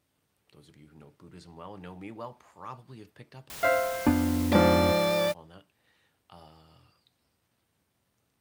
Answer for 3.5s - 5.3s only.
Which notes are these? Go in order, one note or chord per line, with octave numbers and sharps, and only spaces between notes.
C5 E5 F5
F2 B3 D4
G#2 F3 D5